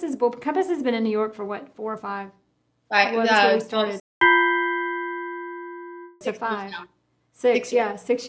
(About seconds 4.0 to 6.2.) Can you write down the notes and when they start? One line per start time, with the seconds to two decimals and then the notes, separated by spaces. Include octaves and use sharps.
4.21 F4 B5 G6 B6 C7 G7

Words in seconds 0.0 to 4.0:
is well, Compass has been in New York for what four or five? Five. Well, that's uh, where we started.